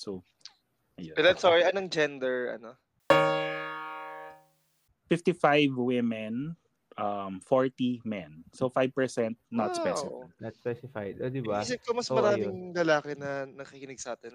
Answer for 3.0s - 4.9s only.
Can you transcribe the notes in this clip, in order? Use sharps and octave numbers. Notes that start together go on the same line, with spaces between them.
D#3 C#5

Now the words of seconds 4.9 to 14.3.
55 women, um, 40 men. So 5% not Wow. specified. Not specified. O, di ba? Isip ko mas So, maraming lalaki na nakikinig sa atin.